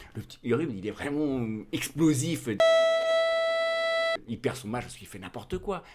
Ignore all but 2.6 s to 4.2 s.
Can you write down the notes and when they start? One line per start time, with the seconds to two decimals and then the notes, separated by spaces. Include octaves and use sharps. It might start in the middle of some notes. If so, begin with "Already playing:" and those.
Already playing: E5
3.05 E5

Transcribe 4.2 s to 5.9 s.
Il perd son match parce qu'il fait n'importe quoi.